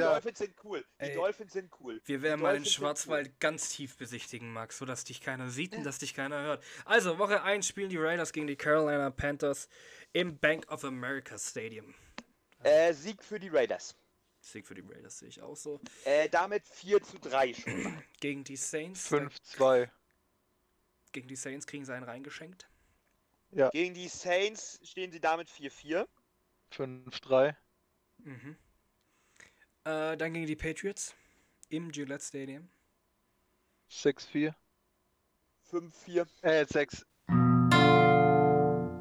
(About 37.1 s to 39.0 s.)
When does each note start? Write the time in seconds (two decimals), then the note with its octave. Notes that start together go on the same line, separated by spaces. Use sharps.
37.29 F2 B2
37.71 D3 F4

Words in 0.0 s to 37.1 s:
Dolphins sind cool. Die Ey, Dolphins sind cool. Wir werden mal den Schwarzwald ganz tief besichtigen, Max, sodass dich keiner sieht und dass dich keiner hört. Also, Woche 1 spielen die Raiders gegen die Carolina Panthers im Bank of America Stadium. Cool. Äh, Sieg für die Raiders. Sieg für die Raiders sehe ich auch so. Äh, damit 4 zu 3 schon. mal. Gegen die Saints. 5-2. Gegen die Saints kriegen sie einen reingeschenkt. Gegen die Saints stehen sie damit 4-4. 5-3. Mhm. Äh, dann gegen die Patriots im Gillette Stadium. 6-4. 5-4. Äh, 6.